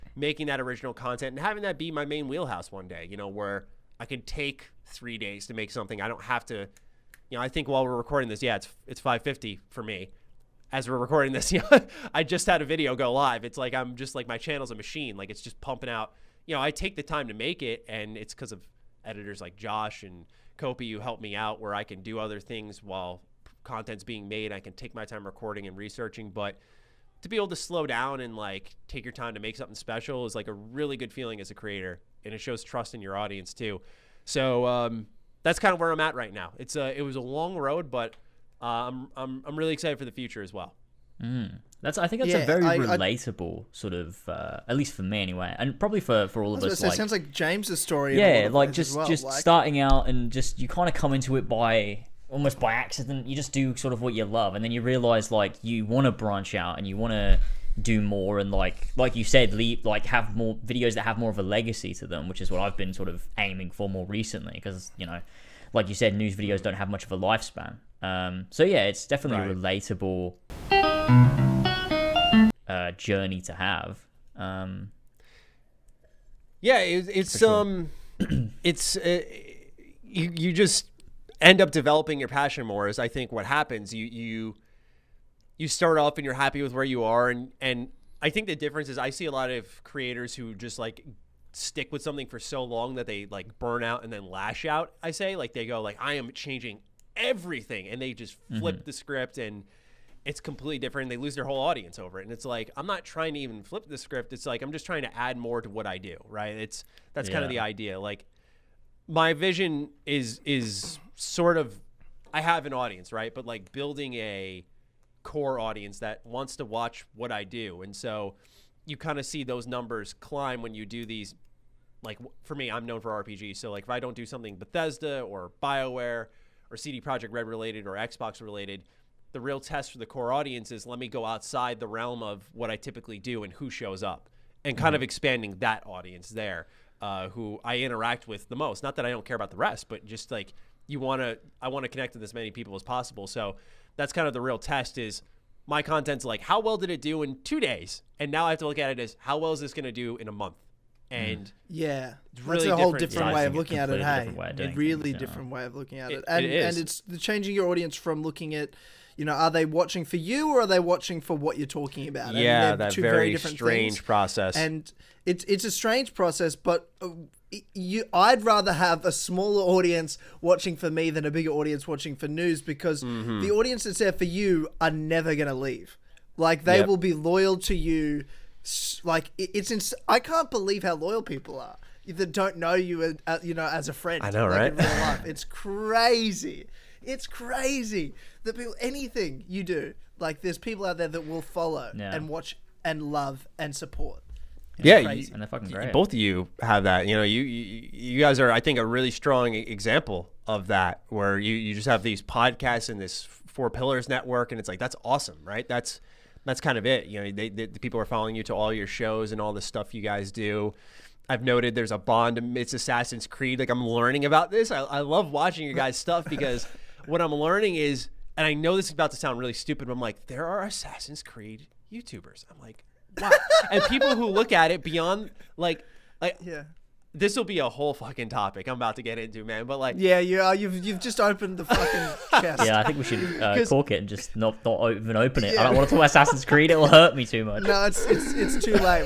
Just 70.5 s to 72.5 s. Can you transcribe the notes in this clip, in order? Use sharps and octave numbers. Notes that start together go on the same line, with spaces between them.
G4
D#4
B2
C#2
C2
F#4
D#4
F5
A3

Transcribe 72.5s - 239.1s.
uh, journey to have. Um, Yeah, it, it's um, it's uh, you you just end up developing your passion more. Is I think what happens. You you you start off and you're happy with where you are, and and I think the difference is I see a lot of creators who just like stick with something for so long that they like burn out and then lash out. I say like they go like I am changing everything, and they just mm-hmm. flip the script and it's completely different. They lose their whole audience over it, and it's like I'm not trying to even flip the script. It's like I'm just trying to add more to what I do. Right? It's that's kind of the idea. Like my vision is is sort of I have an audience, right? But like building a core audience that wants to watch what I do, and so you kind of see those numbers climb when you do these. Like for me, I'm known for RPG, so like if I don't do something Bethesda or Bioware or CD Projekt Red related or Xbox related, the real test for the core audience is let me go outside the realm of what I typically do and who shows up, and kind of expanding that audience there, uh, who I interact with the most. Not that I don't care about the rest, but just like you want to, I want to connect with as many people as possible. So that's kind of the real test is my content's like how well did it do in two days, and now I have to look at it as how well is this going to do in a month, hmm. and Yeah, really that's a whole different. different way of looking at it. Hey, different way of a really things, yeah. different way of looking at It- it, and it is. and it's the changing your audience from looking at, you know, are they watching for you or are they watching for what you're talking about? Yeah, that two very, different strange things. process. and it's it's a strange process, but. uh, You, I'd rather have a smaller audience watching for me than a bigger audience watching for news because Mm-hmm. the audience that's there for you are never gonna leave. Like they Yep. will be loyal to you. Like it's ins- I can't believe how loyal people are that don't know you, as- uh, you know, as a friend. I know, like, right? In real life, it's crazy. It's crazy that people anything you do, like there's people out there that will follow Yeah. and watch and love and support. yeah, crazy. you- And they're fucking you- great. both of you have that. You know, you, you you guys are, I think, a really strong e- example of that, where you you just have these podcasts and this Four Pillars Network, and it's like that's awesome, right? That's that's kind of it. You know, they, they, the people are following you to all your shows and all the stuff you guys do. I've noted there's a bond amidst Assassin's Creed. Like I'm learning about this. I, I love watching your guys' stuff because what I'm learning is, and I know this is about to sound really stupid, but I'm like, there are Assassin's Creed YouTubers. I'm like, wow. and people who look at it beyond like like Yeah. this will be a whole fucking topic I'm about to get into, man. But like Yeah, you are. You've you've just opened the fucking chest. Yeah, I think we should uh, 'Cause- cork it and just not not even open it. Yeah. I don't want to talk about Assassin's Creed; it will hurt me too much. No, it's it's it's too late.